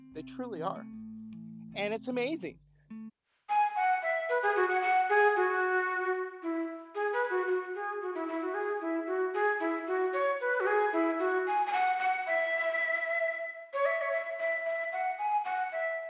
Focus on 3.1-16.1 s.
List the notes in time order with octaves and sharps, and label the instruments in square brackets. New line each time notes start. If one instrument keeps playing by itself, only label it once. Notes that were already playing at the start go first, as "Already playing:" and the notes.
[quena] G#5
F#5
E5
B4
G#4
F#4
F#5
F#5
G#4
F#4
E4
G#4
B4
F#4
F#4
G#4
F#4
E4
E4
F#4
G#4
E4
F#4
G#4
E4
F#4
C#5
B4
F#4
G#4
E4
F#4
G#5
G#5
F#5
F#5
E5
C#5
E5
C#5
E5
E5
E5
F#5
G#5
F#5
E5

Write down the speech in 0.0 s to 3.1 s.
They truly are. And it's amazing.